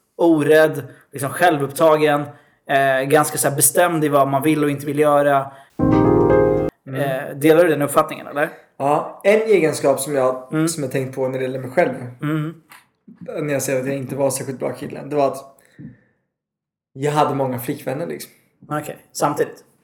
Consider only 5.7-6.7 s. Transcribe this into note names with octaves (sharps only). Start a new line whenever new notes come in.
A#1 G#2 D#3 C4
D#4 G4
F4 G#4
G4 A#4
G#4 C5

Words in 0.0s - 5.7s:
orädd, liksom självupptagen, eh, ganska så bestämd i vad man vill och inte vill göra.